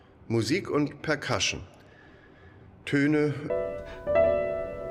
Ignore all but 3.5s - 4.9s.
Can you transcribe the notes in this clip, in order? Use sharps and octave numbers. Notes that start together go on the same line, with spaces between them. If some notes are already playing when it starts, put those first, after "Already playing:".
Already playing: B4 D5 E5
D5
E5
D5